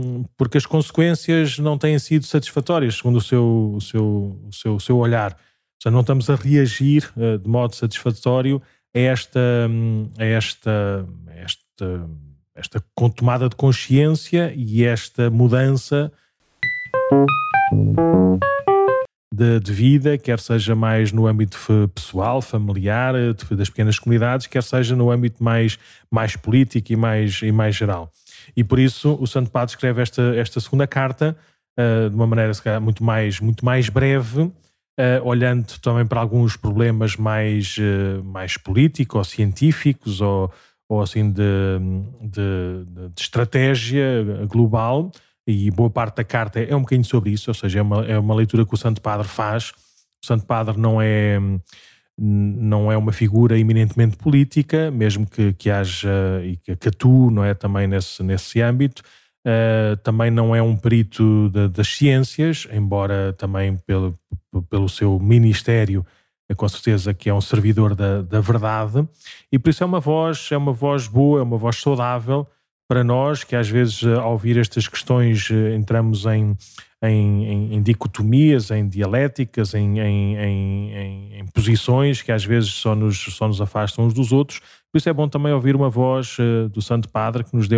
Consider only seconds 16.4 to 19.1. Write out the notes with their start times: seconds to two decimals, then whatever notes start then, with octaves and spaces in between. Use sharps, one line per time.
16.63 B6
16.94 C5
17.12 C#3
17.28 D#6
17.54 G5
17.72 G#1
17.98 E3
18.13 F#2
18.42 C#5
18.68 G4
18.88 C5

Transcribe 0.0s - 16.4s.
porque as consequências não têm sido satisfatórias, segundo o seu, o seu, o seu, o seu olhar. Ou seja, não estamos a reagir uh, de modo satisfatório a esta, a esta, a esta, esta tomada de consciência e esta mudança